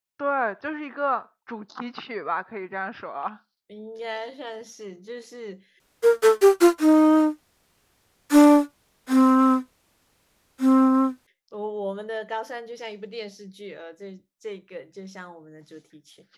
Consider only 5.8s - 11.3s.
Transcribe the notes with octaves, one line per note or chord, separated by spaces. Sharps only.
A#4
A4
G4
F4
D#4
D4
C4
C4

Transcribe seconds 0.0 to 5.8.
对，就是一个主题曲吧，可以这样说。应该算是就是